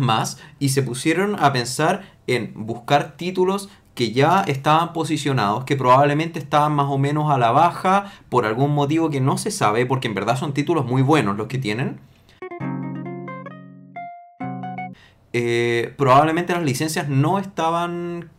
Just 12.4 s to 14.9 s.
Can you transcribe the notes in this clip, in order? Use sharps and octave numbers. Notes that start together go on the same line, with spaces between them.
F#4
F4
C#3 F#3 C4 D#4
D#4
D#4
F4
C5
C#5
D#5
F5
C3 F#3 C4 F#5
F#5
F#5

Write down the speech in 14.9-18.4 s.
Eh, probablemente las licencias no estaban